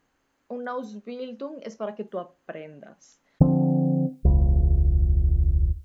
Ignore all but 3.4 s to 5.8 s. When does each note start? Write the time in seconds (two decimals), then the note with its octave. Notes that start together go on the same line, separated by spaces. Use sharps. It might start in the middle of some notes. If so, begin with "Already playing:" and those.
3.41 D3 F3 C4
4.25 E1 C#2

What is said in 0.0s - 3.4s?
un Ausbildung es para que tú aprendas,